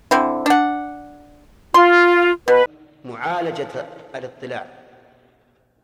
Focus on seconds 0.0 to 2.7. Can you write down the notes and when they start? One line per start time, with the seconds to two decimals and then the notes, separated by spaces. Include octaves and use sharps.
0.11 D3 C4 E4
0.46 D4 F#5
1.74 F4 C6
2.48 B2 B4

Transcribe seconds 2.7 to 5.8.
معالجة الاطلاع.